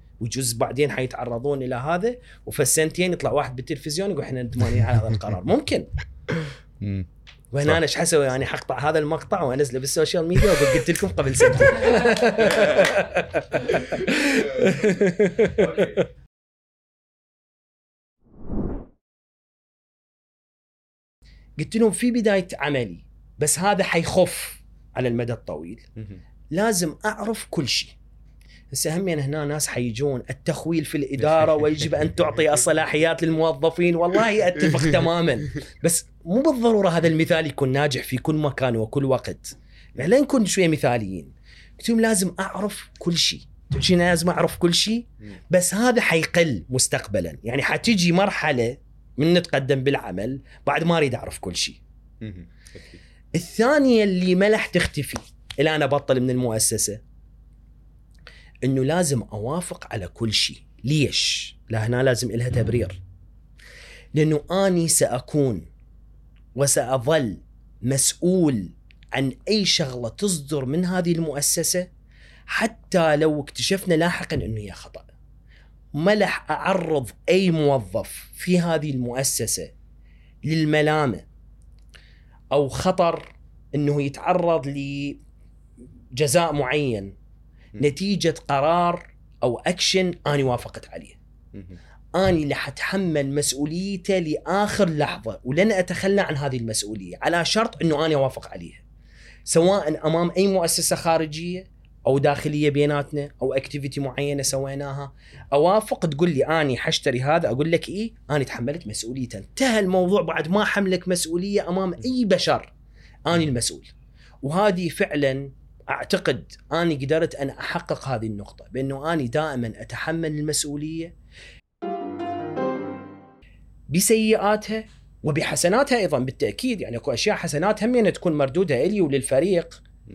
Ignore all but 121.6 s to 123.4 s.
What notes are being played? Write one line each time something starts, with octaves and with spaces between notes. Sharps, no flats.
G3 F4
G2
G2 F4
D#3
G3 C4 C5
G2